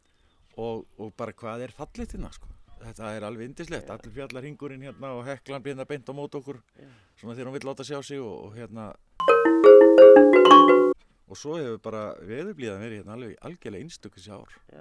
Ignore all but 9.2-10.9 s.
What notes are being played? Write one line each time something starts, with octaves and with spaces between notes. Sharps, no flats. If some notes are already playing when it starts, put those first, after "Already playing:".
Already playing: C6
A#4 C#5
E4
G#4 C5
E4
G#4 C5
D4
F#4 B4
C6
D4 C#6
F#4 B4